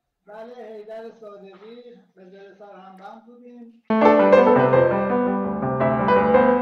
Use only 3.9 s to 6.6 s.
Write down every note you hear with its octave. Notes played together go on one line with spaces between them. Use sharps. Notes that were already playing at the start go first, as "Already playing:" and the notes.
Already playing: A3
D4 A4
G3 B4
C5
B3
A4
C3 B4
F2 C5
G3
B3
G3
D2
C3
D2 E5
G3
B4
D2
B3 C5